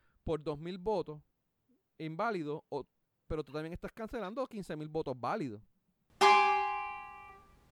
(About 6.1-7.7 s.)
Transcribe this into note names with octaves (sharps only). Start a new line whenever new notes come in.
G4 G#5 C6 D6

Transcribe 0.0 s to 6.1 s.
por 2.000 votos inválidos, o, pero tú también estás cancelando 15.000 votos válidos.